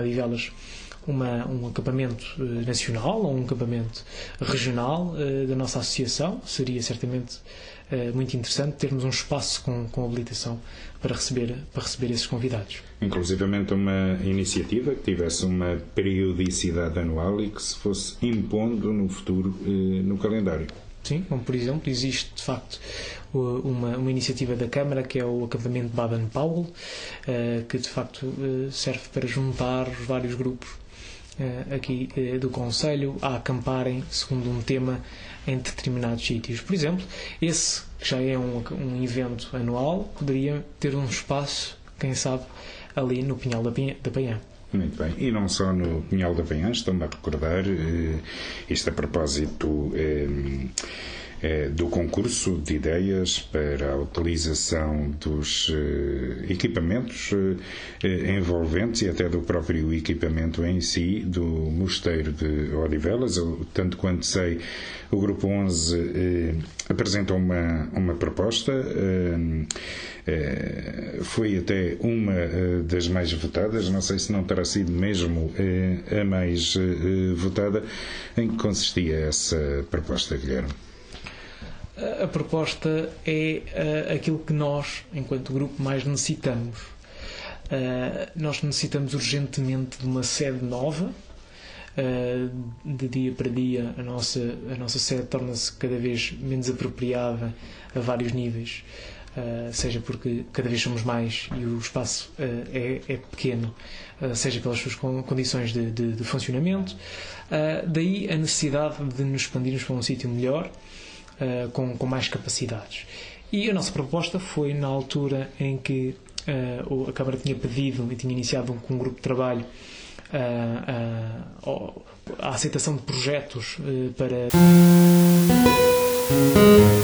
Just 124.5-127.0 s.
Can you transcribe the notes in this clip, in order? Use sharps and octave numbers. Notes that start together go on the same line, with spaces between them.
F3
B3
B4
C#3
G#3
G#2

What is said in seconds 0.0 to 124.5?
Odivelas uma, um acampamento nacional ou um acampamento regional da nossa associação. Seria certamente muito interessante termos um espaço com, com habilitação para receber, para receber esses convidados. Inclusivamente uma iniciativa que tivesse uma periodicidade anual e que se fosse impondo no futuro eh, no calendário. Sim, como por exemplo, existe de facto uma, uma iniciativa da Câmara que é o acampamento Baden-Powell, eh, que de facto eh, serve para juntar os vários grupos aqui eh, do Conselho a acamparem segundo um tema em determinados sítios. Por exemplo, esse que já é um, um evento anual poderia ter um espaço, quem sabe, ali no Pinhal da Penha. Muito bem. E não só no Pinhal da Penha, estão-me a recordar, eh, isto a propósito. Eh, do concurso de ideias para a utilização dos eh, equipamentos eh, envolventes e até do próprio equipamento em si do Mosteiro de Odivelas. Tanto quanto sei, o Grupo 11 eh, apresentou uma, uma proposta. foi até uma das mais votadas, não sei se não terá sido mesmo a mais votada. Em que consistia essa proposta, Guilherme? A proposta é uh, aquilo que nós, enquanto grupo, mais necessitamos. Uh, nós necessitamos urgentemente de uma sede nova. Uh, de dia para dia, a nossa, a nossa sede torna-se cada vez menos apropriada a vários níveis. seja porque cada vez somos mais e o espaço é, é, pequeno, seja pelas suas condições de, de, de funcionamento. daí a necessidade de nos expandirmos para um sítio melhor uh, com, com mais capacidades. E a nossa proposta foi na altura em que uh, a Câmara tinha pedido e tinha iniciado um, um grupo de trabalho uh, a aceitação de projetos para